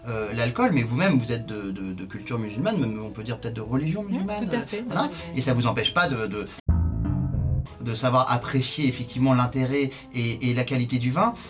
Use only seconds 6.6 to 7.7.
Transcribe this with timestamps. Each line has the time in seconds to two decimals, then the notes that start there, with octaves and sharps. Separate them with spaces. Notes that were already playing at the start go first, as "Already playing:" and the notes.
6.68 A1 E2 F3
6.92 A1
7.06 F1 F#2 C3 D4
7.32 F1 D2 G#2